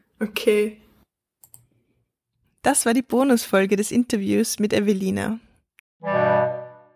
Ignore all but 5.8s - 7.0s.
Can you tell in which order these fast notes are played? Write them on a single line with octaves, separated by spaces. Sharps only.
E3 G3 G2 B2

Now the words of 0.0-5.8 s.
Okay. Das war die Bonusfolge des Interviews mit Evelina.